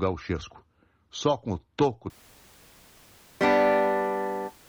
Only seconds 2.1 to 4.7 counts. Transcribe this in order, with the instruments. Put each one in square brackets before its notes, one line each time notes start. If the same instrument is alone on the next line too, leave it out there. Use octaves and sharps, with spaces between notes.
[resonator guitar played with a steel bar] G3 B3 D4